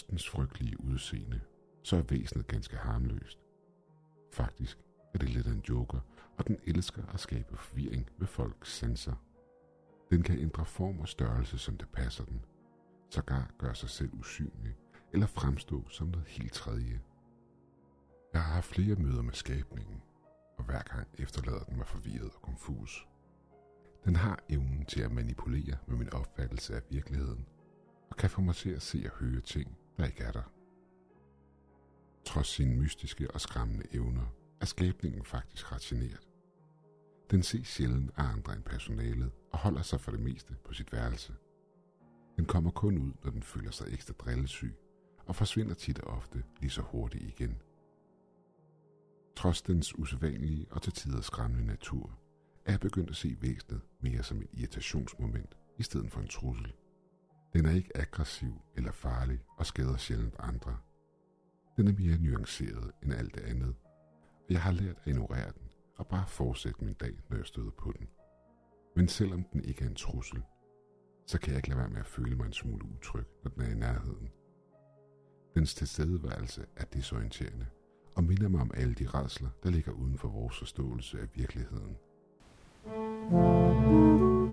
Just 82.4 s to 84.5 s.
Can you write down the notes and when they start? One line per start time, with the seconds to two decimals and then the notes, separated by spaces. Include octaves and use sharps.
82.86 A3
83.29 C#2 B2 F3 A3
83.90 D#4
84.19 F#4